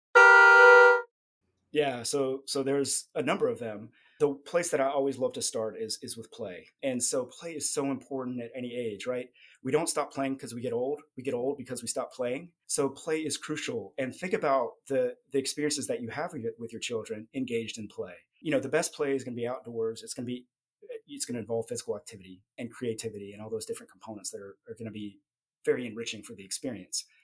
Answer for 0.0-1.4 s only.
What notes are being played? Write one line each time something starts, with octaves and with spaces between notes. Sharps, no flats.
G4 A#4 B4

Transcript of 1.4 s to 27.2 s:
Yeah so so there's a number of them. The place that i always love to start is is with play. And so play is so important at any age right? We don't stop playing because we get old. We get old because we stop playing. So play is crucial. And think about the the experiences that you have with your children engaged in play you know the best play is going to be outdoors it's going to be it's going to involve physical activity and creativity and all those different components that are, are going to be very enriching for the experience.